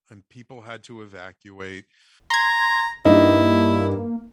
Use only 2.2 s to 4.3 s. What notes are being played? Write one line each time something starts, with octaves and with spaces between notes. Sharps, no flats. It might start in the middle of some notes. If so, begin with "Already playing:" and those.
A#5 C6 G#6
G2 A#3 D#4 E4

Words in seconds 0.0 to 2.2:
and people had to evacuate.